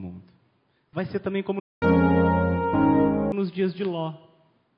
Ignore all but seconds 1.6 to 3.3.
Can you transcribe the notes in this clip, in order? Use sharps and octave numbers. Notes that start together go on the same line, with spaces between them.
F2 F3 G#3 C#4 A#4
G#1 G#2 D#3 G#3 C#4